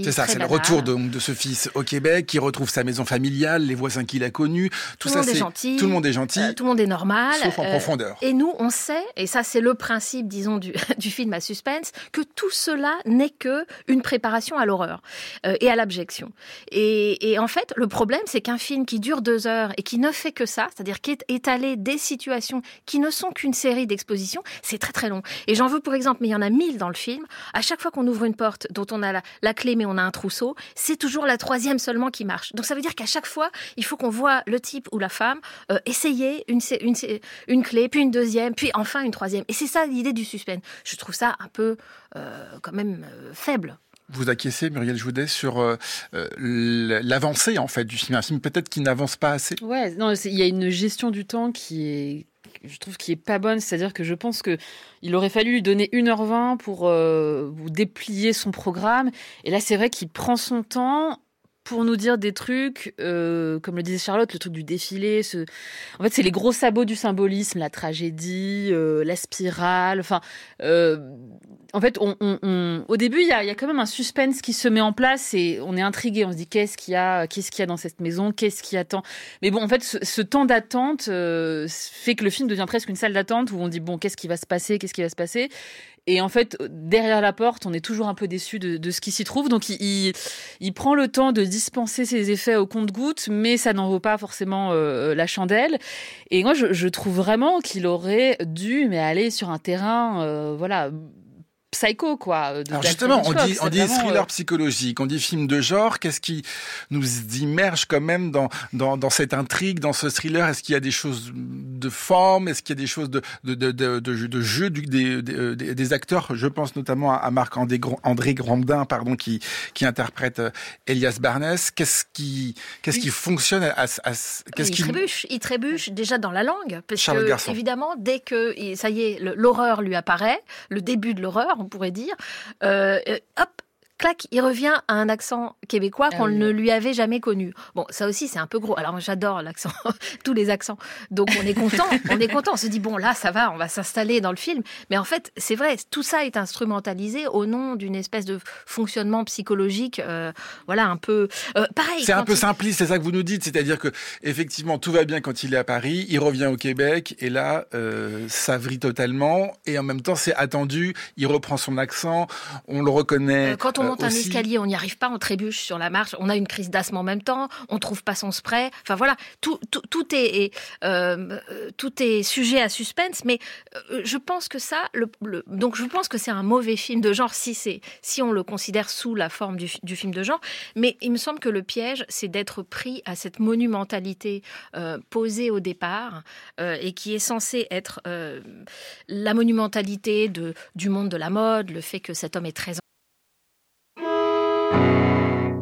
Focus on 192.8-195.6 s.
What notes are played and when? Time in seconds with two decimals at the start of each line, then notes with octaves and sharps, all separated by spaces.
194.00 E4 G#4
194.70 F#2 B2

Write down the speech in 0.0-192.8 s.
C'est ça, c'est le retour de, de, ce fils au Québec qui retrouve sa maison familiale, les voisins qu'il a connus. Tout, tout ça, c'est gentil. Tout le monde est gentil. Tout le monde est normal. Sauf en euh, profondeur. Et nous, on sait, et ça c'est le principe, disons, du, du film à suspense, que tout cela n'est que une préparation à l'horreur euh, et à l'abjection. Et, et, en fait, le problème, c'est qu'un film qui dure deux heures et qui ne fait que ça, c'est-à-dire qui est étalé des situations qui ne sont qu'une série d'expositions, c'est très très long. Et j'en veux pour exemple, mais il y en a mille dans le film. À chaque fois qu'on ouvre une porte dont on a la, la clé, mais on a un trousseau, c'est toujours la troisième seulement qui marche. Donc ça veut dire qu'à chaque fois, il faut qu'on voit le type ou la femme euh, essayer une, une, une clé, puis une deuxième, puis enfin une troisième. Et c'est ça l'idée du suspense. Je trouve ça un peu euh, quand même euh, faible. Vous acquiescez, Muriel Joudet, sur euh, l'avancée en fait du film, un film peut-être qui n'avance pas assez. Ouais, non, il y a une gestion du temps qui est je trouve qui est pas bonne, c'est-à-dire que je pense que il aurait fallu lui donner 1h20 pour vous déplier son programme et là c'est vrai qu'il prend son temps pour nous dire des trucs, euh, comme le disait Charlotte, le truc du défilé. Ce... En fait, c'est les gros sabots du symbolisme, la tragédie, euh, la spirale. Enfin, euh, en fait, on, on, on... au début, il y a, y a, quand même un suspense qui se met en place et on est intrigué. On se dit qu'est-ce qu'il y a, qu'est-ce qu'il y a dans cette maison, qu'est-ce qui attend? Mais bon, en fait, ce, ce temps d'attente euh, fait que le film devient presque une salle d'attente où on dit bon, qu'est-ce qui va se passer, qu'est-ce qui va se passer? Et en fait, derrière la porte, on est toujours un peu déçu de, de ce qui s'y trouve. Donc, il, il, il, prend le temps de dispenser ses effets au compte-gouttes, mais ça n'en vaut pas forcément euh, la chandelle. Et moi, je, je trouve vraiment qu'il aurait dû mais aller sur un terrain, euh, voilà psycho, quoi. Alors justement, on dit, on dit thriller psychologique, on dit film de genre. Qu'est-ce qui nous immerge quand même dans, dans, dans cette intrigue, dans ce thriller? Est-ce qu'il y a des choses de forme Est-ce qu'il y a des choses de, de, de, de, de jeu du, des, des, des, acteurs? Je pense notamment à Marc-André André Grandin, pardon, qui, qui interprète Elias Barnes. Qu'est-ce qui, qu'est-ce qui fonctionne à, à, qu'est-ce il trébuche, il trébuche déjà dans la langue. Parce que, évidemment, dès que, ça y est, l'horreur lui apparaît, le début de l'horreur, on pourrait dire, euh, euh, hop, clac, il revient à un accent québécois ah qu'on ne lui avait jamais connu. Bon, ça aussi, c'est un peu gros. Alors, j'adore l'accent, tous les accents. Donc, on est content, on est content. On se dit, bon, là, ça va, on va s'installer dans le film. Mais en fait, c'est vrai, tout ça est instrumentalisé au nom d'une espèce de fonctionnement psychologique, euh, voilà, un peu euh, pareil. C'est un peu simpliste, c'est ça que vous nous dites. C'est-à-dire que, effectivement, tout va bien quand il est à Paris, il revient au Québec, et là, euh, ça vrille totalement. Et en même temps, c'est attendu, il reprend son accent, on le reconnaît. Euh, quand on monte un escalier, on n'y arrive pas, on trébuche sur la marche, on a une crise d'asthme en même temps, on trouve pas son spray. Enfin voilà, tout, tout, tout est, euh, tout est sujet à suspense. Mais euh, je pense que ça, le, donc je pense que c'est un mauvais film de genre si c'est si on le considère sous la forme du, du, film de genre. Mais il me semble que le piège, c'est d'être pris à cette monumentalité euh, posée au départ euh, et qui est censée être la monumentalité de du monde de la mode, le fait que cet homme est très